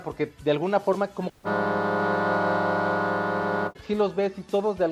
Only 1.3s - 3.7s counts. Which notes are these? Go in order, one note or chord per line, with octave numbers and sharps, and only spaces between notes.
G#2 F3 G3 G#3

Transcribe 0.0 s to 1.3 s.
porque de alguna forma como